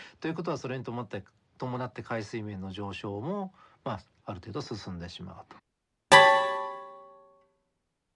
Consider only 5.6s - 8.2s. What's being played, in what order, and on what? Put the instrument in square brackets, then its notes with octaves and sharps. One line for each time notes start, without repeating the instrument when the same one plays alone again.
[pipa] G4 C#5 [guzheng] A5 B5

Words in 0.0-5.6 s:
ということはそれに伴って伴って海水面の上昇も、まあ、ある程度進んでしまうと。